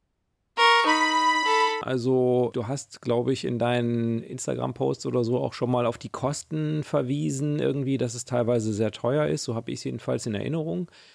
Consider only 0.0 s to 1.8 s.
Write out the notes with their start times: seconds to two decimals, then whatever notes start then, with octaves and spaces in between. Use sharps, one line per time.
0.58 A#4 C#6
0.86 D#4 B5
1.44 A4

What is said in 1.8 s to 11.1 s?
Also du hast, glaube ich, in deinen Instagram-Posts oder so auch schon mal auf die Kosten verwiesen, irgendwie, dass es teilweise sehr teuer ist. So habe ich es jedenfalls in Erinnerung.